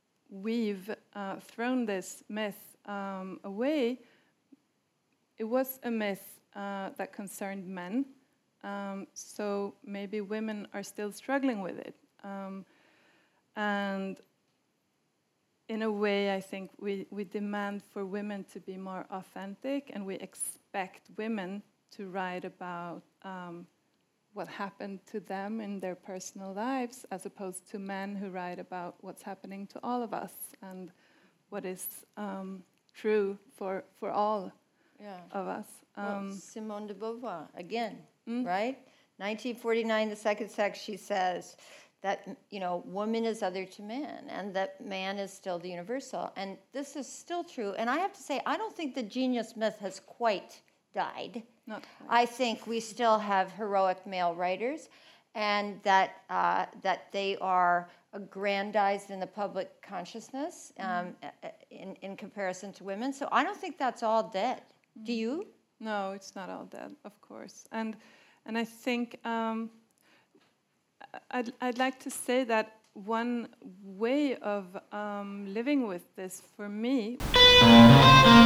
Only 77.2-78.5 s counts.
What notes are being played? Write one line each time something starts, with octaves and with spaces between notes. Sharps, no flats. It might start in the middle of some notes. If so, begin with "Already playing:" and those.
B4
A#2
C#3
C5
A#3